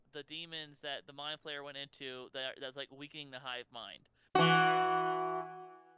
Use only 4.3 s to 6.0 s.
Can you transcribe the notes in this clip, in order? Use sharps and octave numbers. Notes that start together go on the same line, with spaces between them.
E3 F#4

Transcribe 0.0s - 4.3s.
the demons that the mind flayer went into that that's like weakening the hive mind.